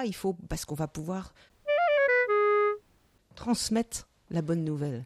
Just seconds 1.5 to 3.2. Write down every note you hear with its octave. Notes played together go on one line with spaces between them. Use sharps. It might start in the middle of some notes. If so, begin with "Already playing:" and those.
D5
F5
D5
C#5
B4
G#4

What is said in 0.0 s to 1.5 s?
il faut parce qu'on va pouvoir